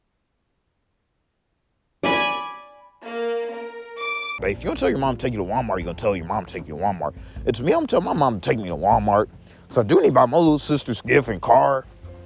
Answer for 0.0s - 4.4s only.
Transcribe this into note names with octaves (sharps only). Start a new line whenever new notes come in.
D5 G#5 B5
A#3
A#4
D6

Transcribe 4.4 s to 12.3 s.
But if you don't tell your mom to take you to Walmart, you're gonna tell your mom to take you to Walmart. It's me, I'm gonna tell my mom to take me to Walmart. So I do need to buy my little sister's gift and car.